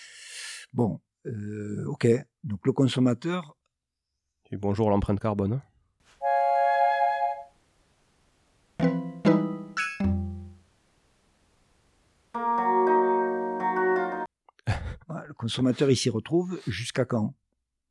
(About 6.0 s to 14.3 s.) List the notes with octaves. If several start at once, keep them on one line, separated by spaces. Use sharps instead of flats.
C#5 F5 G#5
E3 F3 C4 B4
E3 G3 G#3 D#4 E4 B4
E6 F#6 G#6 C#7 D#7 E7
F2 G3
A#3
F#3
D#4
F#3
F#4
F4
D#4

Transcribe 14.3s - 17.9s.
le consommateur, il s'y retrouve jusqu'à quand?